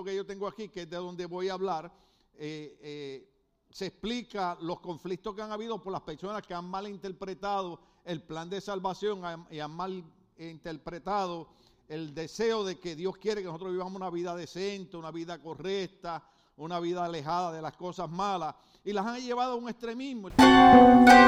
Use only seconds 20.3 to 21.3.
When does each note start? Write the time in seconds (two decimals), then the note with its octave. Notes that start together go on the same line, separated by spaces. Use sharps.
20.39 C4 F#4 C5 F#5 A5
20.73 B3
21.07 G4 C5 F#5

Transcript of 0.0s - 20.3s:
que yo tengo aquí, que es de donde voy a hablar eh, eh, se explica los conflictos que han habido por las personas que han malinterpretado el plan de salvación y han malinterpretado el deseo de que Dios quiere que nosotros vivamos una vida decente, una vida correcta, una vida alejada de las cosas malas, y las han llevado a un extremismo y